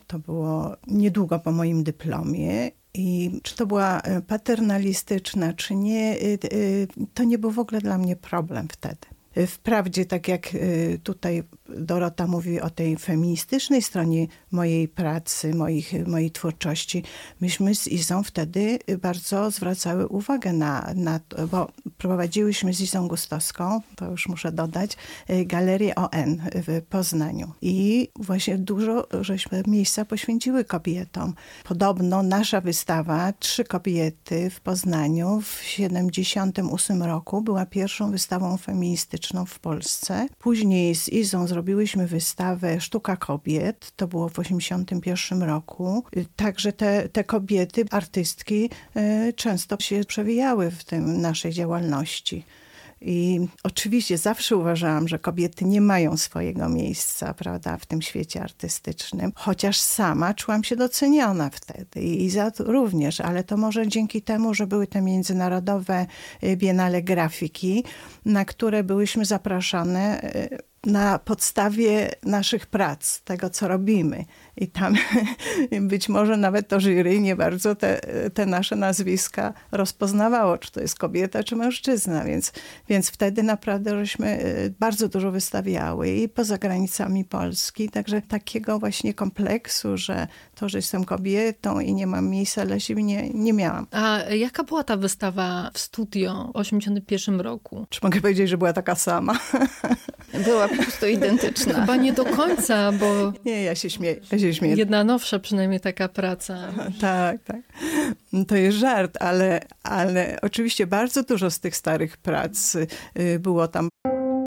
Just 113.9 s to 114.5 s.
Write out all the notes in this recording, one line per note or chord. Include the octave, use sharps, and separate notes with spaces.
C4